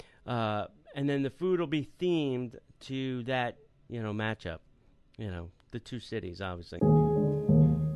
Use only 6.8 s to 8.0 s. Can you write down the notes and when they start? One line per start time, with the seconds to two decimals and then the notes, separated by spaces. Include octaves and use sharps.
6.81 D#2 G#4
7.16 D3 G#3 D4
7.49 D#2